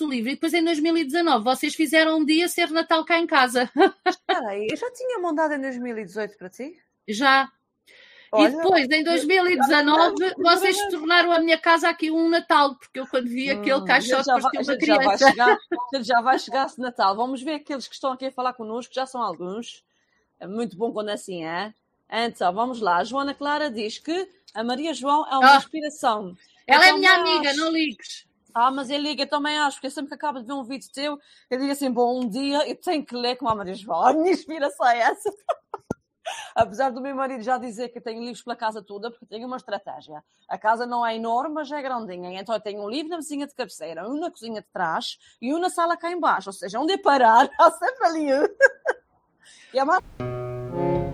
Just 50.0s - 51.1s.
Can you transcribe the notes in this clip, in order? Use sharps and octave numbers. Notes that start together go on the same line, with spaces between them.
B2
C#3 F3
G1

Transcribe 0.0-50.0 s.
o livro, e depois em 2019 vocês fizeram um dia ser Natal cá em casa. Espera aí, eu já tinha mandado em 2018 para ti? Já, Olha, e depois, em 2019, vocês tornaram a minha casa aqui um Natal, porque eu quando vi aquele hum, caixote parecia uma criança. Já vai, chegar, já vai chegar esse Natal. Vamos ver aqueles que estão aqui a falar connosco, já são alguns. É muito bom quando assim é. Então, vamos lá. A Joana Clara diz que a Maria João é uma ah, inspiração. Ela é minha amiga, acho... não ligues. Ah, mas eu ligo, eu também acho, porque sempre que acabo de ver um vídeo teu, eu digo assim, bom, um dia eu tenho que ler com a Maria João. A minha inspiração é essa. Apesar do meu marido já dizer que tenho livros pela casa toda, porque tenho uma estratégia. A casa não é enorme, mas é grandinha. Então eu tenho um livro na vizinha de cabeceira, um na cozinha de trás e um na sala cá embaixo. Ou seja, onde é parar, há sempre ali E é mais